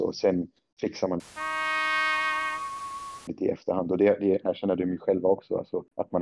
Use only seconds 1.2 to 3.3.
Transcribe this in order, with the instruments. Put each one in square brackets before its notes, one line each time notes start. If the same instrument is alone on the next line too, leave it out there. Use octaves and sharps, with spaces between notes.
[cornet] D#4 [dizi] C#6